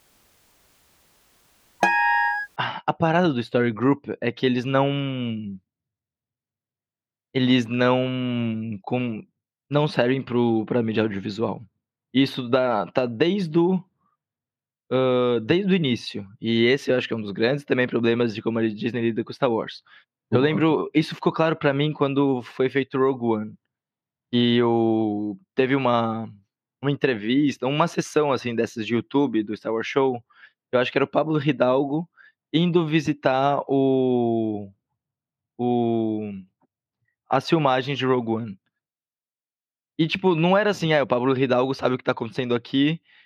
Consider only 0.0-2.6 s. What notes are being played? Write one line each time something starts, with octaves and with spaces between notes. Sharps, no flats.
G#5 A#5 G#6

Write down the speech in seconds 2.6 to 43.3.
a parada do Story Group é que eles não. Eles não. Com, não servem pro, pra mídia audiovisual. Isso dá, tá desde o. Uh, desde o início. E esse eu acho que é um dos grandes também problemas de como a Disney lida com Star Wars. Eu lembro, isso ficou claro para mim quando foi feito Rogue One. E o, teve uma, uma entrevista, uma sessão assim dessas de YouTube do Star Wars Show. Eu acho que era o Pablo Hidalgo indo visitar o, o as filmagens de Rogue One. E tipo, não era assim, é, o Pablo Hidalgo sabe o que tá acontecendo aqui